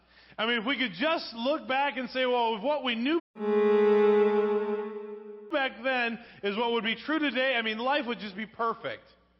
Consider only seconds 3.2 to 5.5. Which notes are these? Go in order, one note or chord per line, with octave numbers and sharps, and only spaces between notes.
G#3 A3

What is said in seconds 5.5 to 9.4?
back then is what would be true today, I mean, life would just be perfect.